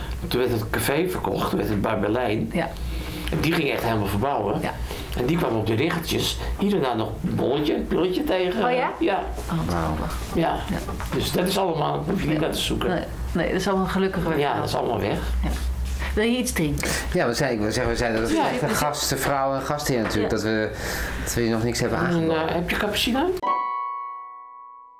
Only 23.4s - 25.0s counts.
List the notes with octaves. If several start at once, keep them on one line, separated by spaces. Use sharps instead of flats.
B5 C#6